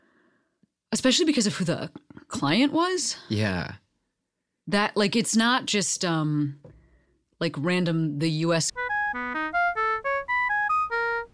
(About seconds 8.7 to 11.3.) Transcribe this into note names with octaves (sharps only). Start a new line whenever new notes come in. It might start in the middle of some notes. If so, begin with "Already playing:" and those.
B4
G#5
B3
D#4
F5
A4
C#5
B5
G#5
D#6
A#4